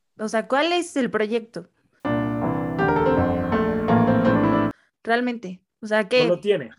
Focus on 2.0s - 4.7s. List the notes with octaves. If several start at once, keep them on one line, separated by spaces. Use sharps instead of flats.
C2 A#2 D4
C2 C3 E3
E1 D2 D3 G4
A#4
A4
C4
G1 F2 D3
A#1 A#2 A3
A#1 A2 E3 A#3
C4
A#1 A2 E3 C4
D4
E4
D4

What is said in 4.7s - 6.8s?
Realmente. O sea, No que lo tiene.